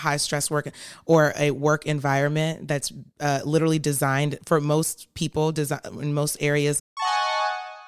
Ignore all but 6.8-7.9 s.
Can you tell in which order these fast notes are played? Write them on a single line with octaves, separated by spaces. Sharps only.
C#6 A5 F#5 D#5 G#5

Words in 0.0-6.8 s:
high stress work or a work environment that's uh, literally designed for most people, design in most areas